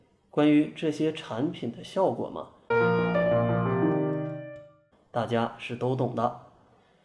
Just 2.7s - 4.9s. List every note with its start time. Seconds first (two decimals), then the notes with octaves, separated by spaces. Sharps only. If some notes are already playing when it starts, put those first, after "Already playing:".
Already playing: A#2 A#4
2.81 F3
2.98 A#1
3.15 A#1 D5
3.31 A#2
3.49 F3
3.65 C3
3.82 D#3